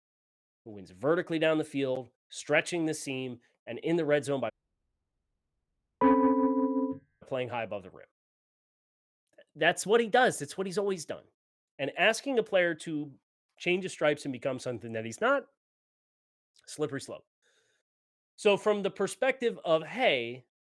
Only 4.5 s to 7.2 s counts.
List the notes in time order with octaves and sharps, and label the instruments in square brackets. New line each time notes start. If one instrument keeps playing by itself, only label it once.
[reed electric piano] C4 C#4 A4 C5 B5